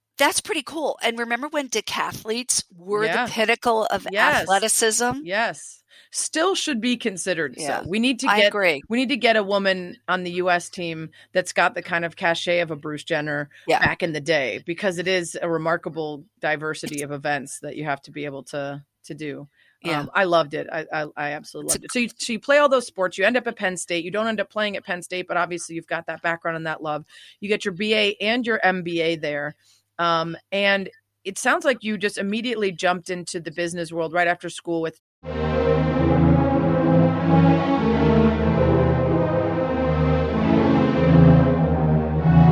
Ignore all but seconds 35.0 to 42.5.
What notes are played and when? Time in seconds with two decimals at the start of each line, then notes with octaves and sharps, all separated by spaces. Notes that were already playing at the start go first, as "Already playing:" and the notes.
35.22 D#2 D#3 C4
35.85 E2 C#3 E3
36.16 C#4
36.47 G#2 E3 C4
37.10 F#2 E3 C#4
37.74 D#2 D#3 A3
38.36 E2 C3 E3 C4
38.68 C4
38.99 G#2 E3 D#4
39.31 C4
39.62 D#2 D#3
40.25 F#2 C#3 E3 A3
40.57 C4
40.88 E2 C#3 E3
41.51 D#2 D#3
42.14 E2 C#3 E3 F#4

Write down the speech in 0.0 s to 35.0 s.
That's pretty cool. And remember when decathletes were Yeah. the pinnacle of Yes. athleticism? Yes, still should be considered. Yeah. So we need to I get agree. we need to get a woman on the U.S. team that's got the kind of cachet of a Bruce Jenner Yeah. back in the day, because it is a remarkable diversity of events that you have to be able to to do. Yeah. Um, I loved it. I, I, I absolutely loved it. So you, so you play all those sports. You end up at Penn State. You don't end up playing at Penn State, but obviously you've got that background and that love. You get your BA and your MBA there, um, and it sounds like you just immediately jumped into the business world right after school with